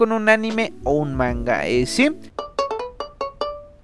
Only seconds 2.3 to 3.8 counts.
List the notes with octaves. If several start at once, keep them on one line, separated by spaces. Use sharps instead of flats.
D5
C#5
A4
B4
D5
C#5
D5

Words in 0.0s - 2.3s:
con un anime o un manga. Eh, sí,